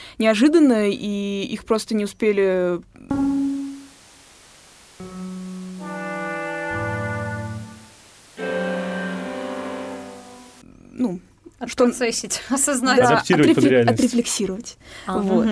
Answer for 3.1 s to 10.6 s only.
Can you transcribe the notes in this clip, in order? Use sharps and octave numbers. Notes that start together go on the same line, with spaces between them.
C#4
F#3
E3 D4
F#2 A2
G2 F#3 C4 F#4 A4 C5
B3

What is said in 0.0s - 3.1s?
неожиданно, и их просто не успели,